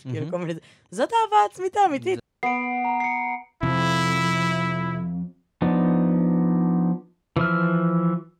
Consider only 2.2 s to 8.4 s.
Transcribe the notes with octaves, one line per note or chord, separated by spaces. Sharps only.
B3 C7 D7
A#5
C7 C#7
F2 C3 F3 E4
F3 B3 D4 D#4
E3 F3 E5 F6